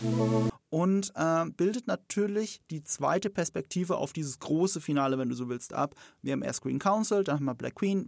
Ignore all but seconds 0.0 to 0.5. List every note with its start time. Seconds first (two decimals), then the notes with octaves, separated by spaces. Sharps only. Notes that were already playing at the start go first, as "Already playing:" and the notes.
Already playing: B2 A3 E4
0.12 B4
0.19 A4 C#5